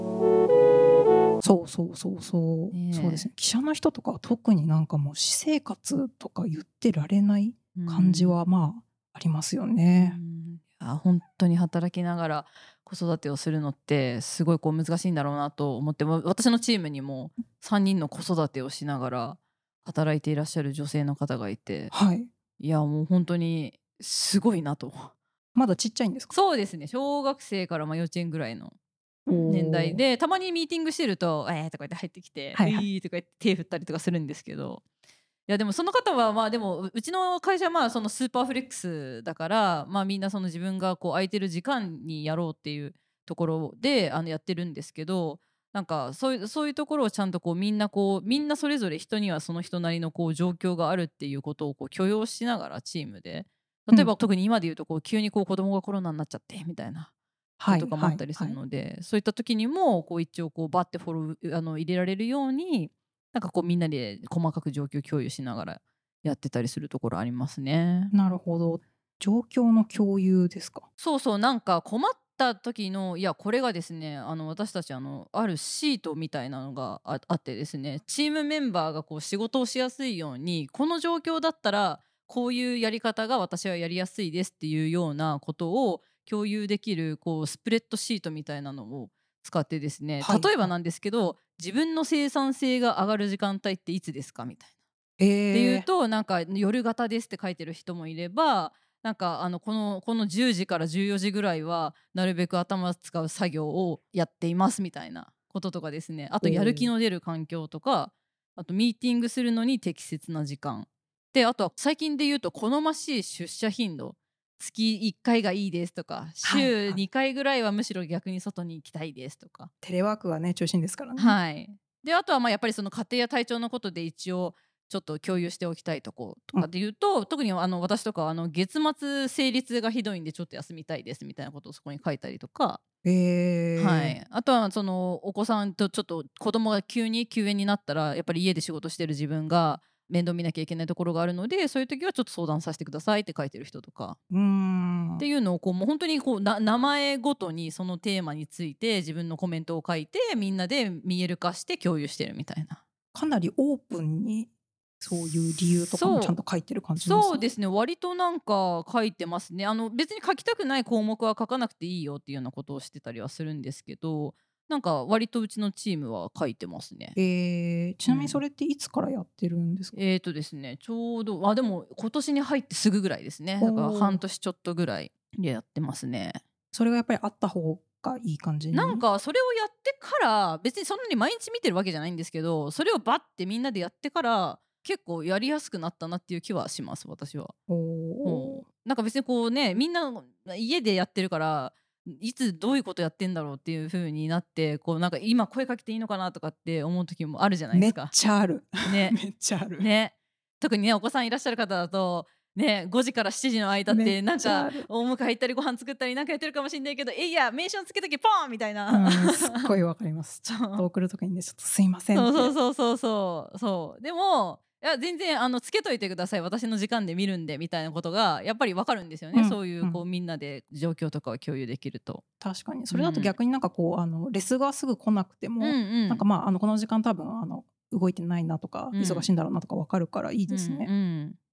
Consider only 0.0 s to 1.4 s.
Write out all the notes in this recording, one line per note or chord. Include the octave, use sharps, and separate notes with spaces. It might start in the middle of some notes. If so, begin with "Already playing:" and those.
Already playing: A2 F#3 A3
F#4 A4
D2 C#3 E3 G#4 B4
A2 E3 A3 F#4 A4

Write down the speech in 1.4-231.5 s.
そうそうそうそう、ねえ。そうですね。記者の人とかは特になんかもう私生活とか言ってられない感じはまあありますようん、ね。うん。いや本当に働きながら子育てをするのってすごいこう難しいんだろうなと思ってわ私のチームにも 3人の子育てをしながら 働いていらっしゃる女性の方がいてはい。いやもう本当にすごいなと。まだちっちゃいんですか？そうですね。小学生からまあ幼稚園ぐらいの年代でたまにミーティングしてると「えー」とか言って入ってきて「はいはい。いい」とか言って手振ったりとかするんですけどいやでもその方はまあでもううちの会社はまあそのスーパーフレックスだからまあみんなその自分がこう空いてる時間にやろうっていうところであのやってるんですけどなんかそういうそういうところをちゃんとこうみんなこうみんなそれぞれ人にはその人なりのこう状況があるっていうことをこう許容しながらチームで例えば、うん。特に今で言うとこう急にこう子供がコロナになっちゃってみたいなはいとかもあったりするので、そういった時にもこう一応こうバッてフォローあの入れられるようになんかこうみんなで細かく状況共有しながらやってたりするところありますね。なるほど状況の共有ですか？そうそうなんか困った時のいやこれがですねあの私たちあのあるシートみたいなのがああってですねチームメンバーがこう仕事をしやすいようにこの状況だったらこういうやり方が私はやりやすいですっていうようなことを共有できるこうスプレッドシートみたいなのを使ってですね、はい例えばなんですけど自分の生産性が上がる時間帯っていつですか？みたいな。えー、っていうとなんか夜型ですって書いてる人もいればなんかあのこのこの10時から14時ぐらいはなるべく頭使う作業をやっていますみたいなこととかですね。あとやる気の出る環境とかあとミーティングするのに適切な時間。であとは最近で言うと好ましい出社頻度 月1回がいいですとかはい週はい。2回ぐらいはむしろ逆に外に行きたいですとか。テレワークがね中心ですからね。はい、であとはまあやっぱりその家庭や体調のことで一応ちょっと共有しておきたいとことかで言うと、特にあの私とかはあの月末生理痛がひどいんでちょっと休みたいですみたいなことをそこに書いたりとか、えー、はい、あとはそのお子さんとちょっと子供が急に休園になったらやっぱり家で仕事してる自分が面倒見なきゃいけないところがあるのでそういう時はちょっと相談させてくださいって書いてる人とか。うーん。っていうのをこうもう本当にこうな名前ごとにそのテーマについて自分のコメントを書いてみんなで見える化して共有してるみたいな。かなりオープンにそういう理由とかもちゃんと書いてる感じそうですね。割となんか書いてますね。あの別に書きたくない項目は書かなくていいよっていうようなことをしてたりはするんですけどなんか割とうちのチームは書いてますね。えー、ちなみにそれっていつからやってるんですか、えーとですねちょうどあでも今年に入ってすぐぐらいですねだから半年ちょっとぐらいでやってますね。それがやっぱりあった方がいい感じに？なんかそれをやってから別にそんなに毎日見てるわけじゃないんですけどそれをバッてみんなでやってから結構やりやすくなったなっていう気はします私は。おうんなんか別にこうねみんな家でやってるからいつどういうことやってんだろうっていう風になってこうなんか今声かけていいのかなとかって思う時もあるじゃないでめっすか。ちゃある。ね。めっちゃある、ね。特にねお子さんいらっしゃる方だとね5時から7時の間っめてなんかお迎え行ったりご飯作ったりなんかやってるかもしれないけど「えいや名称つけときポーン!」みたいな。うん、すっごいわかります。ちょっと送る時にねちょっとすいませんそうそうそうそう。そう。でもいや全然あのつけといてください。私の時間で見るんでみたいなことがやっぱりわかるんですよね、うん。そういうこう、うみんなで状況とかを共有できると。確かに。それだと逆になんかこうあのレスがすぐ来なくても、うんうん。なんかまああのこの時間多分あの動いてないなとか、うん。忙しいんだろうなとかわかるからいいですね、うんうん